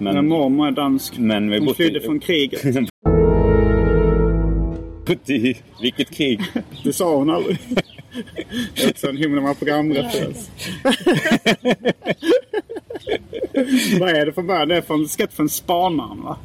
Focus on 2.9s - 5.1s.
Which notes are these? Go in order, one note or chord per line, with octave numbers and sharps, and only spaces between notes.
G#1 E2 G#3 A4 A#4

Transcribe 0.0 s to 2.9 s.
Men, Min mormor är dansk. men vi Hon flydde från kriget.